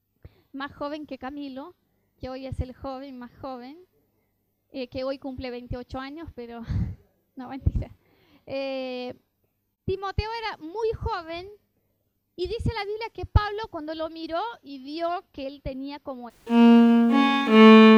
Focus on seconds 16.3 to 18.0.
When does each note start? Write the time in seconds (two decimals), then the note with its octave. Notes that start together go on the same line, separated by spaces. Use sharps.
16.49 A#3
17.11 C#4
17.50 A3